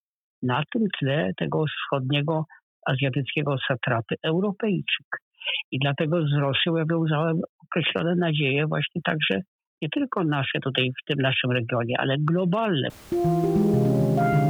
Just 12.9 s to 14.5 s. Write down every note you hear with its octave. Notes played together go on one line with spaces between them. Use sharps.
F4
E3
G4
G#3
C3
C#4
D#3
F5
D3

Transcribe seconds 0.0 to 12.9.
na tym tle tego wschodniego azjatyckiego satrapy Europejczyk. I dlatego z Rosją ja wiązałem określone nadzieje właśnie także nie tylko nasze tutaj w tym naszym regionie, ale globalne.